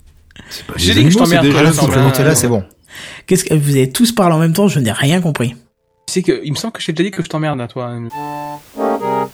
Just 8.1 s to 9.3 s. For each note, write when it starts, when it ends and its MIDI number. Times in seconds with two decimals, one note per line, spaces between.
8.12 8.54 50
8.12 8.54 81
8.76 8.95 55
8.76 8.95 57
8.76 8.95 58
8.76 8.95 61
8.76 8.95 63
9.00 9.23 48
9.00 9.23 55
9.00 9.23 68
9.00 9.23 70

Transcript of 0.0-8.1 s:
c'est pas- J'ai les dit que je t'emmerde, c'est bon. Qu'est-ce que, vous avez tous parlé en même temps, je n'ai rien compris. Que, il me semble que je t'ai déjà dit que je t'emmerde à toi.